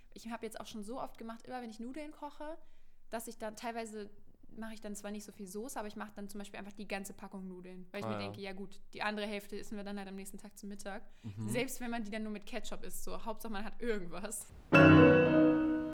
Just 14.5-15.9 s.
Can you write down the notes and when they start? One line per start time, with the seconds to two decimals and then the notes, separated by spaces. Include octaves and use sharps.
14.72 G#1 F#2 D#3 C#5 F#6 E7
14.97 B3
15.25 D#4